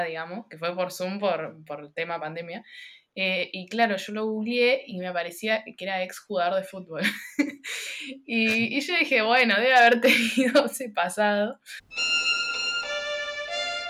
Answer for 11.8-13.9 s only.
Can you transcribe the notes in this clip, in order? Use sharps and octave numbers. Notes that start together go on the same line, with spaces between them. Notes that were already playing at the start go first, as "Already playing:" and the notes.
E6 F6
F6
D5
F5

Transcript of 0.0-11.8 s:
digamos, que fue por Zoom por, por el tema pandemia. Eh, y claro, yo lo googleé y me parecía que era ex jugador de fútbol. y, y, yo dije, bueno, debe haber tenido ese pasado.